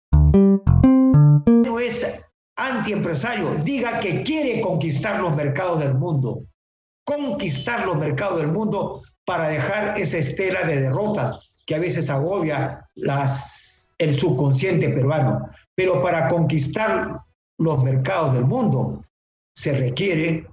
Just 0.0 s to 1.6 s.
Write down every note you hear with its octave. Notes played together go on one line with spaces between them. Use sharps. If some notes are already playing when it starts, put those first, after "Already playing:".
D2
G3
F1
C4
D3
A#3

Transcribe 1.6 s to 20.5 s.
no es antiempresario, diga que quiere conquistar los mercados del mundo, conquistar los mercados del mundo para dejar esa estela de derrotas que a veces agobia el subconsciente peruano. Pero para conquistar los mercados del mundo. Se requiere